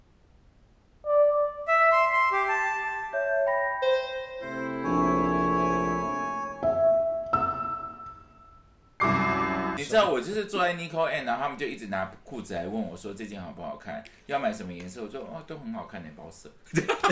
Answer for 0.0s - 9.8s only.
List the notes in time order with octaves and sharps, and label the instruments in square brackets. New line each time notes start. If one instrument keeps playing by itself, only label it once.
[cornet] D5
[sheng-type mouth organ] E5
C6
C6
G4
A5
[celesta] C#5 E5 G6
G5 B5 A#6
[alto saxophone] C5
[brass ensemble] C3 A3 E4 [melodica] C5
[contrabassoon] A#1 [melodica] C#5 G#5
[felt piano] E5
E6
[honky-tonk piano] C2 F#2 D6 C7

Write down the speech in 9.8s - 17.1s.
你知道我就是坐在 Nico N，然后他们就一直拿裤子来问我说这件好不好看，要买什么颜色？我说哦都很好看的包色